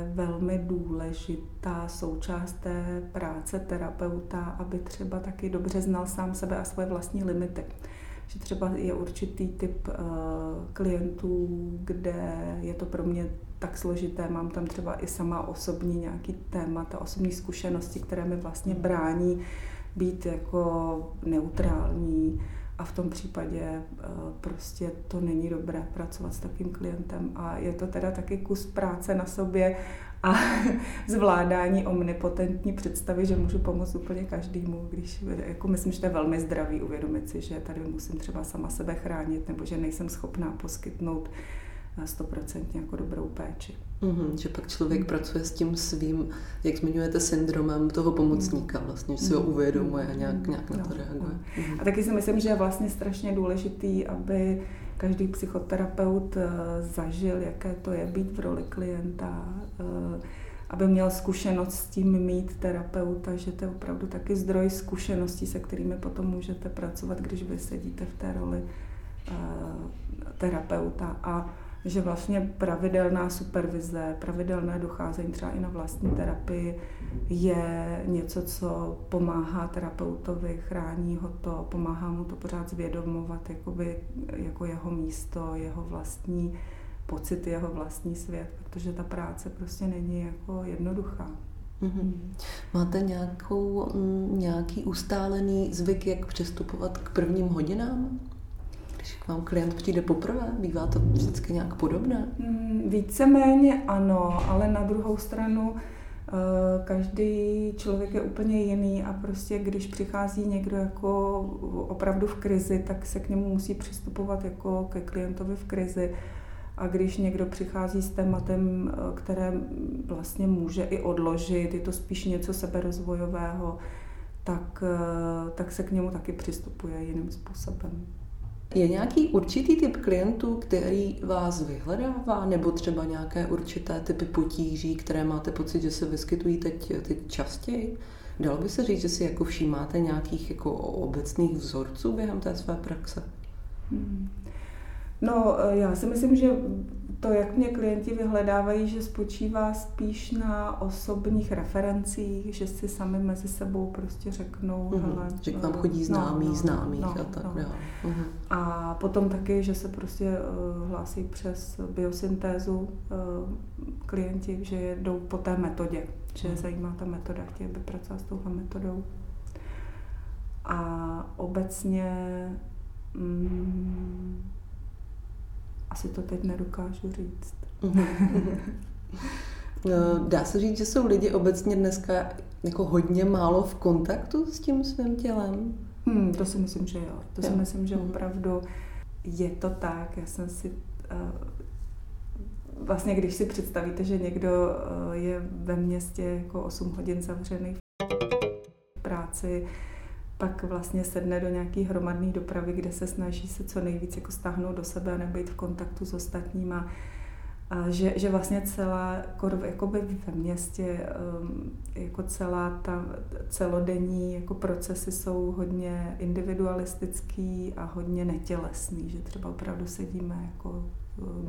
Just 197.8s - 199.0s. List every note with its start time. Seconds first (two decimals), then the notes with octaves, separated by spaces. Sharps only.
198.00 G3
198.11 G2
198.21 A#2
198.32 B3
198.42 G#2